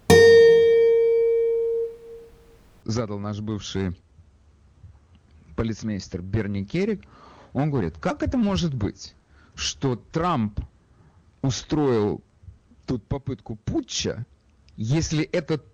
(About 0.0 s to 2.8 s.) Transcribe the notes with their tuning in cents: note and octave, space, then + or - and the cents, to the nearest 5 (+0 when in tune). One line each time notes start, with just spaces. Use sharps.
A#4 -20